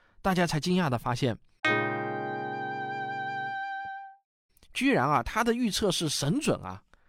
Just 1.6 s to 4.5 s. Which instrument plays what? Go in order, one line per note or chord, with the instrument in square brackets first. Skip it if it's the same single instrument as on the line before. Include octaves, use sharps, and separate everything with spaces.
[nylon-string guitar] A#2 C#3 G#3 [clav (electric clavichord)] D#4 [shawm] G5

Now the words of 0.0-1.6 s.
大家才惊讶地发现，